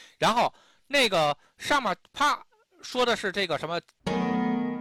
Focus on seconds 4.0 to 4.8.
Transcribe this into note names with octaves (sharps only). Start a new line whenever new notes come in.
D#3 F#3 A3 B3 A#4 G#5